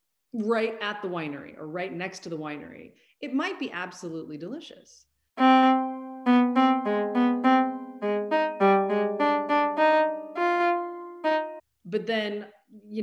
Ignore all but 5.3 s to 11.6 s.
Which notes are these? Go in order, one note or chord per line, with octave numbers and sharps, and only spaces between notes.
C4
B3
C4
G#3
B3
C4
G#3
D#4
G3
G#3
D4
D4
D#4
F4
D#4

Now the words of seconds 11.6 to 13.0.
But then, you